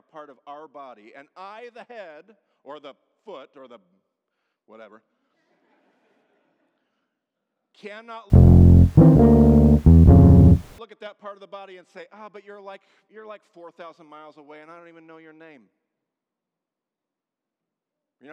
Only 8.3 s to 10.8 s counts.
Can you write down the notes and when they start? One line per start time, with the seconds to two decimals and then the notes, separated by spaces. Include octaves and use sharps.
8.33 F1 F2
8.97 D#3 E3 C4
9.16 D2 A#3
9.86 E2
10.06 D1 F2 C#3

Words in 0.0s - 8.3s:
part of our body. And I, the head, or the foot, or the whatever, cannot